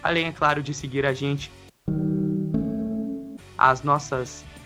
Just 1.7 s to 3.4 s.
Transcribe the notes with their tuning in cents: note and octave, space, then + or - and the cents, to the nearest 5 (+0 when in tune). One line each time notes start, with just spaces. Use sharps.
D#3 +10 G3 -40
A3 +0 C#4 -20